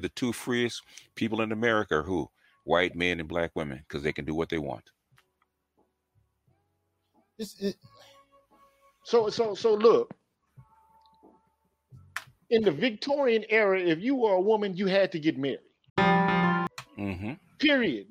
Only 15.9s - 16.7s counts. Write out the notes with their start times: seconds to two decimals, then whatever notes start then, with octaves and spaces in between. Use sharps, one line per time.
15.98 F3 G3
16.28 F3
16.43 F4